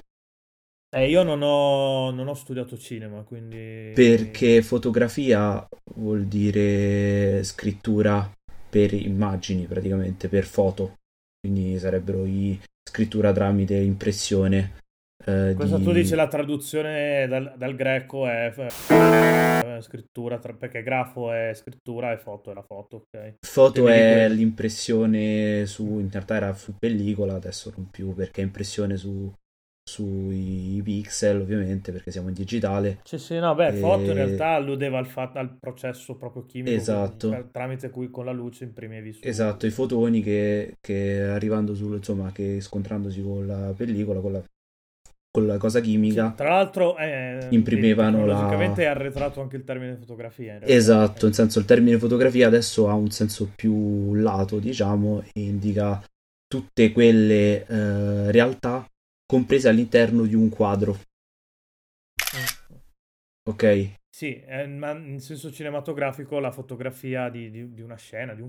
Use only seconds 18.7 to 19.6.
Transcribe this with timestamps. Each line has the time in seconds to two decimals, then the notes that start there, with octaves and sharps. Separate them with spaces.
18.90 B2 E3 B3 E4 A4
19.00 G#2
19.11 A2
19.22 B2
19.32 B2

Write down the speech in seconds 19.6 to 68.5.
scrittura, tra... perché grafo è scrittura e foto è la foto, ok? Foto è l'impressione su, in realtà era su pellicola, adesso non più, perché è impressione su sui pixel ovviamente perché siamo in digitale. Sì sì no beh e... foto in realtà alludeva al, fatto, al processo proprio chimico esatto. quindi, tramite cui con la luce imprimevi su esatto i fotoni che, che arrivando sul insomma che scontrandosi con la pellicola con la, con la cosa chimica sì, tra l'altro eh, imprimevano la è arretrato anche il termine fotografia esatto nel senso il termine fotografia adesso ha un senso più lato diciamo e indica tutte quelle eh, realtà comprese all'interno di un quadro. Ok? Sì, eh, ma in senso cinematografico la fotografia di, di, di una scena, di un